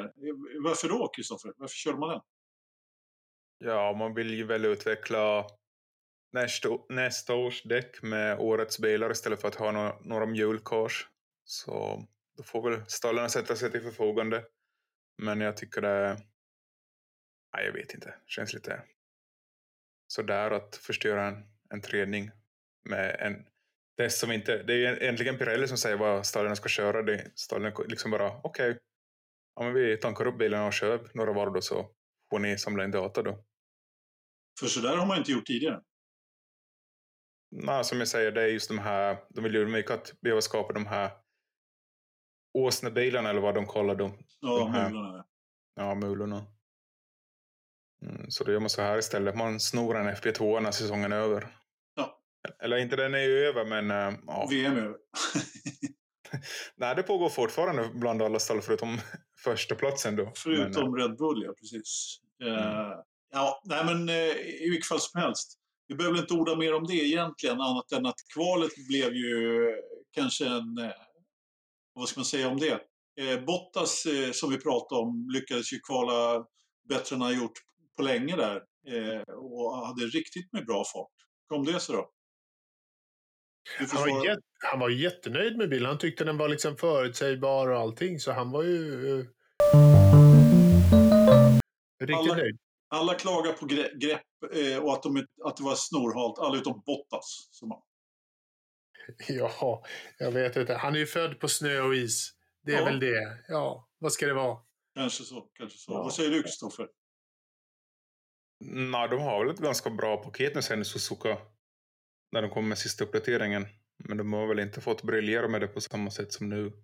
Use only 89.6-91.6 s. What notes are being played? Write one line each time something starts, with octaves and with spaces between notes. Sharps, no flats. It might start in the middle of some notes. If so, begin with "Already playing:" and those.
Already playing: D5
D3
G2
D3
A#3
F3
F2
A3 D5
A3 D#5
C5
C3 D5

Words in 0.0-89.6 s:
Eh, varför då, Kristoffer? Varför kör man den? Ja, man vill ju väl utveckla nästa, nästa års däck med årets bilar istället för att ha några, några mjölkars. Så då får väl stallarna sätta sig till förfogande. Men jag tycker det... Nej, jag vet inte. Känns lite sådär att förstöra en, en träning med en det som inte... Det är egentligen Pirelli som säger vad stallarna ska köra. Det, stallen liksom bara, okej, okay, ja, vi tankar upp bilarna och kör några varv då så får ni samla in data då. För sådär har man inte gjort tidigare. Nej, som jag säger, det är just de här, de vill ju mycket att behöva skapa de här åsnebilarna eller vad de kallar dem. Ja, de här, mulorna. Ja, mulorna. Mm, så då gör man så här istället. Man snor en FP2 när säsongen är över. Ja. Eller inte den är ju över, men äh, ja. VM är över. Nej, det pågår fortfarande bland alla stall förutom första platsen då. Förutom men, Red Bull, ja precis. Mm. Uh, ja, nej men uh, i vilket fall som helst. Vi behöver inte orda mer om det egentligen, annat än att kvalet blev ju kanske en... Uh, vad ska man säga om det? Bottas, som vi pratade om, lyckades ju kvala bättre än han gjort på länge där. och hade riktigt med bra fart. Kom det så då? Han var, jätt, han var jättenöjd med bilen. Han tyckte den var liksom förutsägbar och allting. Så han var ju